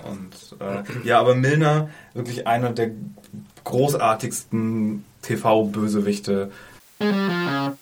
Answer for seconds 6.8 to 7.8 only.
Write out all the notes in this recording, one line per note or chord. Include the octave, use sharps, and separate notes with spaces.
G#3
G3
F3
C#3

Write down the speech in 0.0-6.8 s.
Und äh, ja, aber Milner, wirklich einer der großartigsten TV-Bösewichte